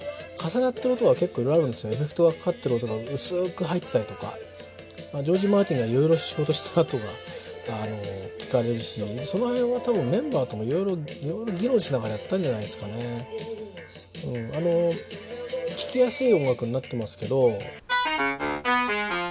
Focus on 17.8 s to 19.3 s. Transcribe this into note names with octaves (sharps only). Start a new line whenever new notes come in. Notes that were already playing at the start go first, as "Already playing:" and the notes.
B4
D#4
C#3
D2
B3
G#3
F3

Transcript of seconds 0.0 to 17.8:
重なってる音が結構いろいろあるんですよ。エフェクトがかかってる音が薄く入ってたりとか、まあ、ジョージ・マーティンがいろいろ仕事した後があの聞かれるしその辺は多分メンバーともいろいろ議論しながらやったんじゃないですかね。うん、あの聴きやすい音楽になってますけど